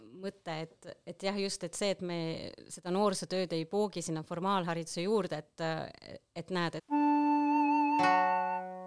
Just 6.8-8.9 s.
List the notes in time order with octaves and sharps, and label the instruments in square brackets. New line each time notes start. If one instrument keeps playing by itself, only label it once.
[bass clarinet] D4 [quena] A5
[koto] F#3 F#4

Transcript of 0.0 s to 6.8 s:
mõte, et, et jah, just, et see, et me seda noorsootööd ei poogi sinna formaalhariduse juurde, et, et näed,